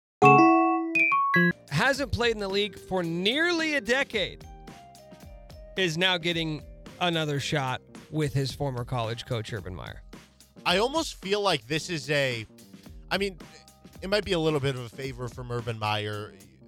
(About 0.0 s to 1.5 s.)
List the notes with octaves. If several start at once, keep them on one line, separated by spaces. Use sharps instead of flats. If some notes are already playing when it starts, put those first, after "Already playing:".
C#3 A3 G#4 F#5 C#6 E7
E4
D7 D#7
C#6
F3 G#6 B6